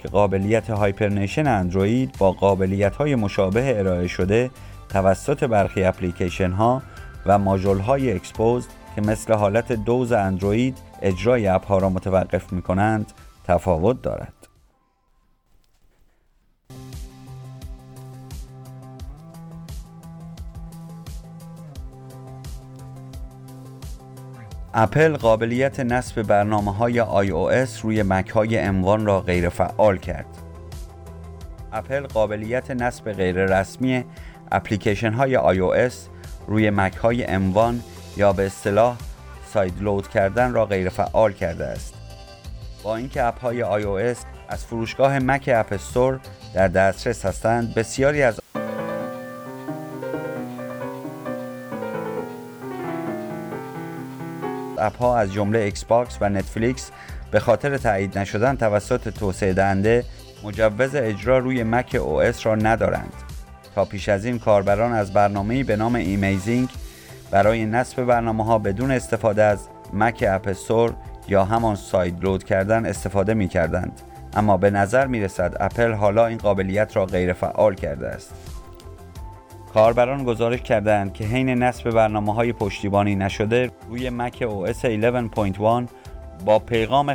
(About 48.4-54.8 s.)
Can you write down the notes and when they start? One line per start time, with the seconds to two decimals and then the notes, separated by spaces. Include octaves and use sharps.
48.55 A2 C5 D5
48.67 B4 C#5
48.77 E3 B4 C#5
48.89 C5 D5
49.00 B2
49.46 C3
49.68 D#3
49.91 C3
50.02 A#4 C5
50.13 D#3 A#4 C5
50.24 A#4 C5
50.36 B2
50.58 C5 D5
50.70 D5
50.80 C3 B4 C#5
51.04 D#3
51.26 B2 C5 D5
51.72 A2 B4 C#5
51.82 A#4 C5
51.93 E3 A4 B4
52.05 A4 B4
52.16 B2 G#4 A#4
52.61 C3 G4
52.71 F#4
52.79 F4
52.84 E3 E4 F#4
53.07 A2 D#4 F4
53.30 E3
53.51 C3 G4 A4
53.75 E3
53.97 C3
54.20 E3
54.42 C3 F#4 G#4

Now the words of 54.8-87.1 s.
اپ ها از جمله ایکس باکس و نتفلیکس به خاطر تایید نشدن توسط توسعه دهنده مجوز اجرا روی مک او اس را ندارند. تا پیش از این کاربران از برنامه‌ای به نام iMazing برای نصب برنامه ها بدون استفاده از مک اپستور یا همان sideload کردن استفاده می کردند اما به نظر می رسد اپل حالا این قابلیت را غیر فعال کرده است. کاربران گزارش کردند که حین نصب برنامه های پشتیبانی نشده روی مک OS 11.1 با پیغام